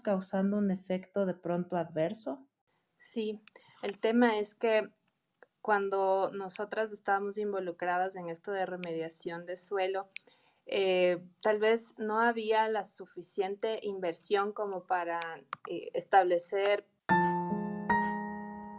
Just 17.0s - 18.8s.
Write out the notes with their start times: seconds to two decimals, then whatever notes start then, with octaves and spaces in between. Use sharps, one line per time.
17.09 F3 A5 A6
17.50 G#3
17.89 G#3 A#5 A#6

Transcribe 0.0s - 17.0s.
causando un efecto de pronto adverso? Sí, el tema es que cuando nosotras estábamos involucradas en esto de remediación de suelo, eh, tal vez no había la suficiente inversión como para eh, establecer